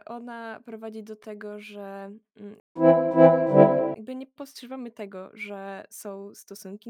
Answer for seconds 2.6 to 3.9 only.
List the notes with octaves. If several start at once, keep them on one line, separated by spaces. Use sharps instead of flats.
E3 C4 E4
E3 C4 E4
D3 G3 C4 E4